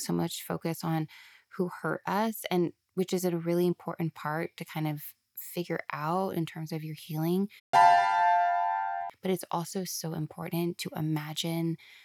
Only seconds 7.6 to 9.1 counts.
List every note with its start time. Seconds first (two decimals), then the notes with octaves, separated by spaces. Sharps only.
7.73 F5 G5 A5 B5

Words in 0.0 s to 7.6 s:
so much focus on who hurt us, and which is a really important part to kind of figure out in terms of your healing.